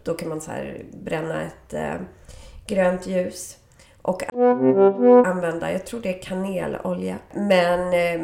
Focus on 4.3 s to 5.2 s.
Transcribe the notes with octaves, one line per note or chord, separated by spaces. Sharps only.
B3
C3
G3
B3